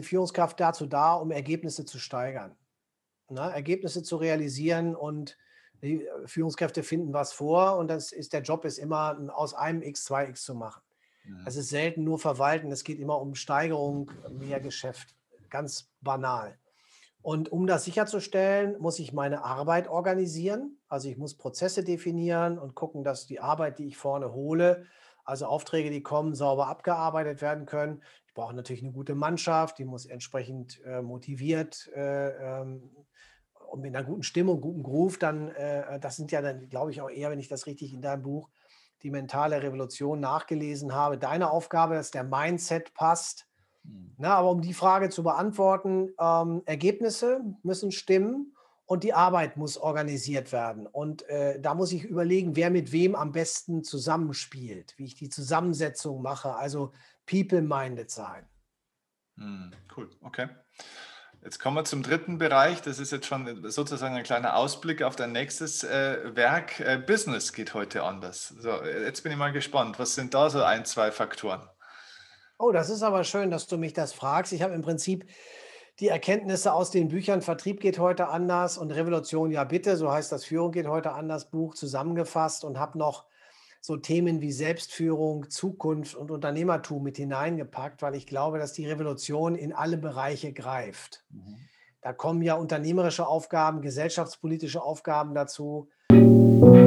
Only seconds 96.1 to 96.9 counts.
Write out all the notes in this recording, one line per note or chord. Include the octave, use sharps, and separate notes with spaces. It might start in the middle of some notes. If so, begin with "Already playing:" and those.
Already playing: A#2 G3 C#4 F#4
B2 F#3 B3 F#4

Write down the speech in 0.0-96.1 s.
Führungskraft dazu da, um Ergebnisse zu steigern. Na, Ergebnisse zu realisieren und die Führungskräfte finden was vor und das ist der Job ist immer aus einem X zwei X zu machen. Mhm. Es ist selten nur verwalten, es geht immer um Steigerung, mehr Geschäft. Ganz banal. Und um das sicherzustellen, muss ich meine Arbeit organisieren. Also ich muss Prozesse definieren und gucken, dass die Arbeit, die ich vorne hole, also Aufträge, die kommen, sauber abgearbeitet werden können. Ich brauche natürlich eine gute Mannschaft, die muss entsprechend äh, motiviert äh, ähm, und mit einer guten Stimmung, guten Groove dann, äh, das sind ja dann, glaube ich, auch eher, wenn ich das richtig in deinem Buch die mentale Revolution nachgelesen habe. Deine Aufgabe, dass der Mindset passt. Mhm. Na, aber um die Frage zu beantworten, ähm, Ergebnisse müssen stimmen und die Arbeit muss organisiert werden. Und äh, da muss ich überlegen, wer mit wem am besten zusammenspielt, wie ich die Zusammensetzung mache, also people-minded sein. Mhm, cool, okay. Jetzt kommen wir zum dritten Bereich. Das ist jetzt schon sozusagen ein kleiner Ausblick auf dein nächstes äh, Werk. Äh, Business geht heute anders. So, jetzt bin ich mal gespannt. Was sind da so ein, zwei Faktoren? Oh, das ist aber schön, dass du mich das fragst. Ich habe im Prinzip die Erkenntnisse aus den Büchern Vertrieb geht heute anders und Revolution ja bitte, so heißt das Führung geht heute anders Buch zusammengefasst und habe noch so Themen wie Selbstführung, Zukunft und Unternehmertum mit hineingepackt, weil ich glaube, dass die Revolution in alle Bereiche greift. Mhm. Da kommen ja unternehmerische Aufgaben, gesellschaftspolitische Aufgaben dazu,